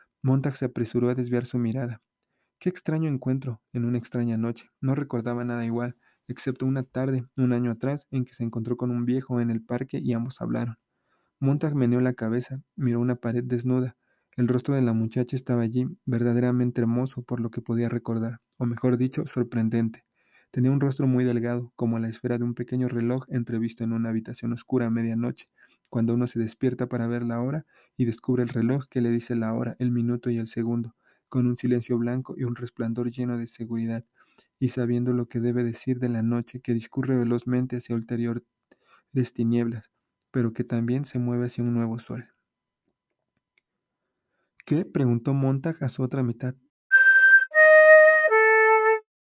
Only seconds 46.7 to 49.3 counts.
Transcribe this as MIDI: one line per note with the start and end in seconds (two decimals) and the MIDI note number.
46.91 47.40 91
47.52 48.28 75
48.29 48.94 69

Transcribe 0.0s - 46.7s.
Montag se apresuró a desviar su mirada. Qué extraño encuentro en una extraña noche. No recordaba nada igual, excepto una tarde, un año atrás, en que se encontró con un viejo en el parque y ambos hablaron. Montag meneó la cabeza, miró una pared desnuda. El rostro de la muchacha estaba allí, verdaderamente hermoso por lo que podía recordar, o mejor dicho, sorprendente. Tenía un rostro muy delgado, como la esfera de un pequeño reloj entrevisto en una habitación oscura a medianoche, cuando uno se despierta para ver la hora y descubre el reloj que le dice la hora, el minuto y el segundo, con un silencio blanco y un resplandor lleno de seguridad, y sabiendo lo que debe decir de la noche que discurre velozmente hacia ulteriores tinieblas, pero que también se mueve hacia un nuevo sol. ¿Qué? preguntó Montag a su otra mitad.